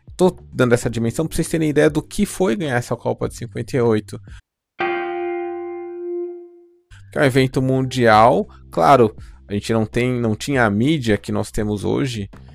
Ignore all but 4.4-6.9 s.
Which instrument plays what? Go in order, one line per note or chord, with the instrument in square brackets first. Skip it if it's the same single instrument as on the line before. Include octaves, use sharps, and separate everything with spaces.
[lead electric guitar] F4 G5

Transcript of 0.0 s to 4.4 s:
tô dando essa dimensão para vocês terem ideia do que foi ganhar essa Copa de 58,